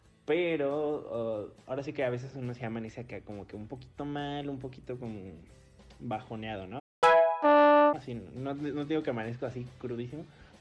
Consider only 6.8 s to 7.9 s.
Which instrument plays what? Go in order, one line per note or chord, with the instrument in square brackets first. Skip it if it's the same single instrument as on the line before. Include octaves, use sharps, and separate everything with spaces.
[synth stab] B4 E5 G#5
[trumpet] D4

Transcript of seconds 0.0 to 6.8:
pero uh, ahora sí que a veces uno se amanece que como que un poquito mal, un poquito como bajoneado, ¿no?